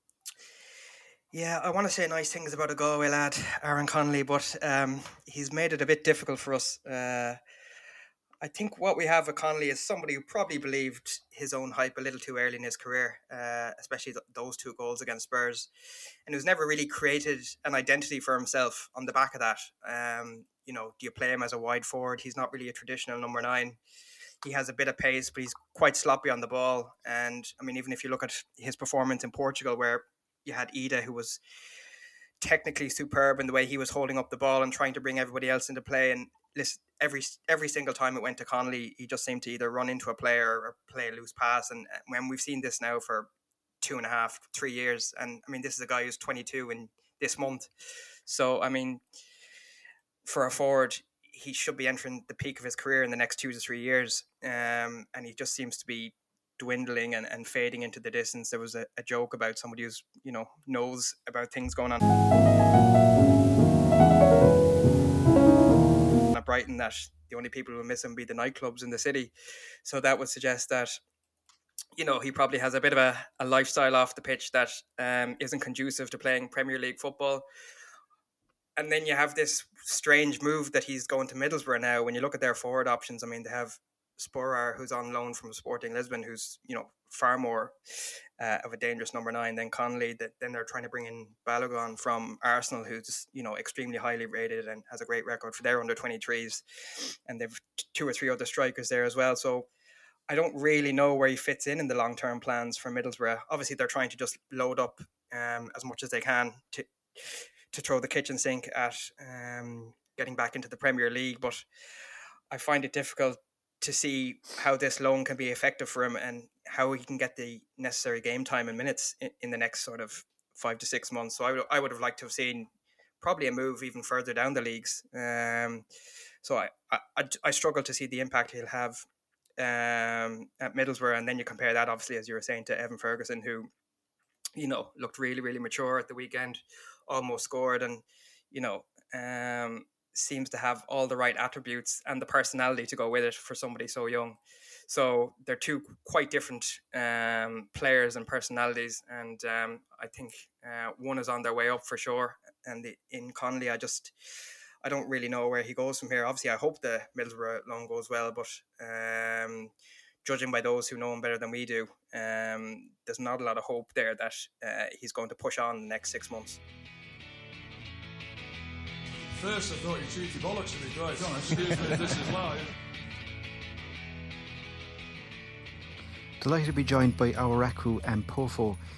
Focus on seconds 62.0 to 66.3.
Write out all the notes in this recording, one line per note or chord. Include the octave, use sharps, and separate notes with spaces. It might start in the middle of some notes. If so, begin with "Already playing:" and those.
Already playing: G#1 G#2 E3 G#3 G#5
F#5
G#1 G#2 E3 A#3 E5
D#5
G#5
A#1 A#2 F#3 A#3 F#5
E5
G#1 F#2 C#3 G#3
F#1 E2 D#3 F#3 A#3
E5
E2 C#3 E3 G#3 F#5
E5
C#5
A#4
F#1 F#2 E3 G#3 B4
F#1 E2 B2
C#2 C#3 G#3 E4
C#4
D#4
E4
E1 E2 D#3 A#3
B2 A#3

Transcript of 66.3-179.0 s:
at Brighton that the only people who will miss him be the nightclubs in the city. So that would suggest that, you know, he probably has a bit of a, a lifestyle off the pitch that um, not conducive to playing Premier League football. And then you have this strange move that he's going to Middlesbrough now. When you look at their forward options, I mean, they have Sporar, who's on loan from Sporting Lisbon, who's you know far more uh, of a dangerous number nine than Connolly. That then they're trying to bring in Balogun from Arsenal, who's you know extremely highly rated and has a great record for their under twenty threes, and they've two or three other strikers there as well. So I don't really know where he fits in in the long term plans for Middlesbrough. Obviously, they're trying to just load up um, as much as they can to to throw the kitchen sink at um, getting back into the Premier League, but I find it difficult to see how this loan can be effective for him and how he can get the necessary game time and minutes in, in the next sort of five to six months. So I would I would have liked to have seen probably a move even further down the leagues. Um, so I, I I struggle to see the impact he'll have um, at Middlesbrough, and then you compare that obviously as you were saying to Evan Ferguson, who you know looked really really mature at the weekend, almost scored, and you know um, seems to have all the right attributes and the personality to go with it for somebody so young. So they're two quite different um, players and personalities, and um, I think uh, one is on their way up for sure. And the, in Connolly, I just I don't really know where he goes from here. Obviously, I hope the Middlesbrough loan goes well, but um, judging by those who know him better than we do, um, there's not a lot of hope there that uh, he's going to push on the next six months. First, I thought you cheeky bollocks to be quite honest. Excuse me, this is live. Delighted to be joined by Owuraku Ampofo